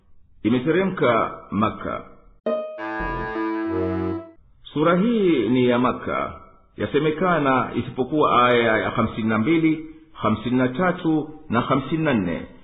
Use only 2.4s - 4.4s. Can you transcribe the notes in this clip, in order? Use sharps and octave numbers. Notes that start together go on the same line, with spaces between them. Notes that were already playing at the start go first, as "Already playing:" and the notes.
D#5
A2
F1
E4
F#2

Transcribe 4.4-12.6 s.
sura hii ni ya maka yasemekana isipokuwa aya ya hamsini na mbili hamsini na tatu na hamsini na nne